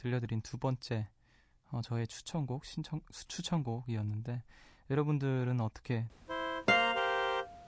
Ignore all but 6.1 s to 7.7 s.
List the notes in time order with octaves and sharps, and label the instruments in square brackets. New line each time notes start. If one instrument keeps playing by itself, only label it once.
[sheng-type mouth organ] E4 C5
[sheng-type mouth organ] A#3 C5 A#5 [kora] F5
[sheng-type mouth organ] G4 A#4 C5